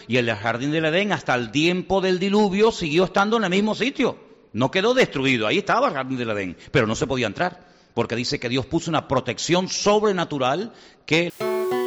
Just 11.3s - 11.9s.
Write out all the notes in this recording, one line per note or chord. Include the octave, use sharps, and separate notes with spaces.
A3 F#4
B3